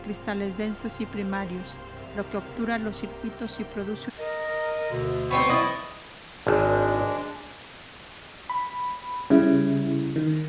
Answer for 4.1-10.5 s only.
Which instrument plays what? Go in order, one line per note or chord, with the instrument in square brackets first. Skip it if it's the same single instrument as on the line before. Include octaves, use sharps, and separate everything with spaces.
[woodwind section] A#4 D#5
D2 B2 D3
[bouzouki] B3 C4 D#4 [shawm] C#6
[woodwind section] E3 F#3 D5 [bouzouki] E4 [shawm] D#5
[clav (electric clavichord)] G#1 [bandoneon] G#3 D4
[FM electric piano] B5
C#3 G3 E4
D#3